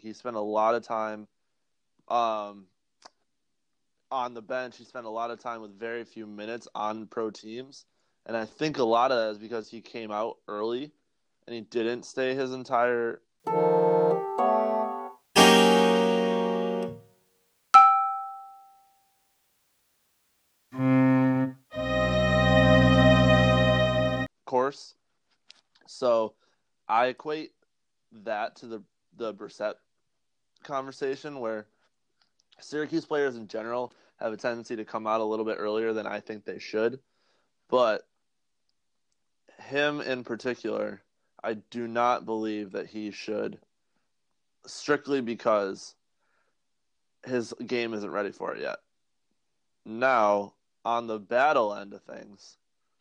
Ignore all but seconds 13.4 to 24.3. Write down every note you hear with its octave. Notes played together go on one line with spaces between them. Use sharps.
D#3 F3 A4
G4
A3 B3 C#5 F5
F#3 A#3 C#4 D#4 G4 G#5
G5 E6
C3
B1 C4 D#5 A#6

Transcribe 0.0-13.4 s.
He spent a lot of time um, on the bench. He spent a lot of time with very few minutes on pro teams. And I think a lot of that is because he came out early and he didn't stay his entire